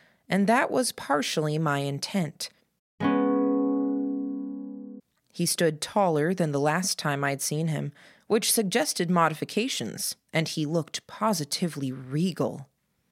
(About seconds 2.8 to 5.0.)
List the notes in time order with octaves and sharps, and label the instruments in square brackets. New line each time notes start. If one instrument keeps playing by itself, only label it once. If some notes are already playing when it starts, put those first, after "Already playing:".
[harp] G#3 B3 C#4